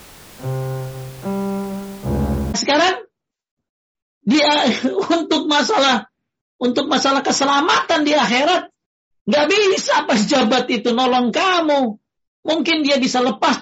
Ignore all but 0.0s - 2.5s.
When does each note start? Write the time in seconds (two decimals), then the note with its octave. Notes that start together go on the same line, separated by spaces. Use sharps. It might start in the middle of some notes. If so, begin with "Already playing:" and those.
0.40 C3
1.23 G3
2.03 F1 C#2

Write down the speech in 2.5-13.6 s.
sekarang dia untuk masalah untuk masalah keselamatan di akhirat. Nggak bisa pejabat itu nolong kamu. Mungkin dia bisa lepas